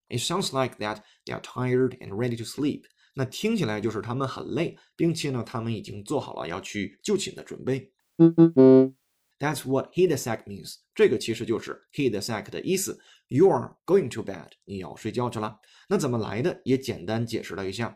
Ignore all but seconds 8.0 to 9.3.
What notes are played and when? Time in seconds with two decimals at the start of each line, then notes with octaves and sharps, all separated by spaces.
8.20 E3
8.38 E3
8.57 C3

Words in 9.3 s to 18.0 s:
That's what hit the sack means。这个其实就是 hit the sack 的意思。You are going to bed，你要睡觉去了。那怎么来的？也简单解释了一下。